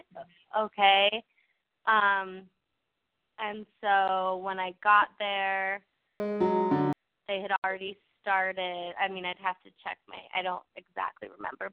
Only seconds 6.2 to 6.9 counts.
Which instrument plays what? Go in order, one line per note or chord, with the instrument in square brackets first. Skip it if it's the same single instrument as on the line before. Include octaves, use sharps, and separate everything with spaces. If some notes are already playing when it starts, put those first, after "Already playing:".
Already playing: [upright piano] G#3
F#3
D3